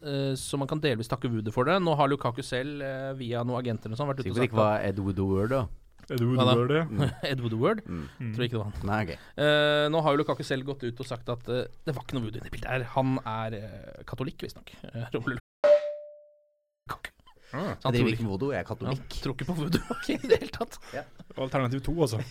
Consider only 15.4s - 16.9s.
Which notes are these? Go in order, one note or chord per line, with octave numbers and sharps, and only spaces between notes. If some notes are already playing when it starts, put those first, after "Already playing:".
D5